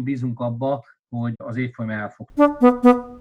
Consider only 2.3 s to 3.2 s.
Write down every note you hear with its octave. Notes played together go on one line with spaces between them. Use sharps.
D4
B3
B3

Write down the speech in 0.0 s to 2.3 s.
bízunk abba, hogy az évfolyam el fog